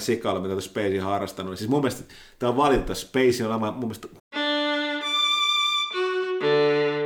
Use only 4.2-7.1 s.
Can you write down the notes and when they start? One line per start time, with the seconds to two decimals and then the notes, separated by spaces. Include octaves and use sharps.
4.34 D4
5.03 D6
5.93 F#4
6.40 D3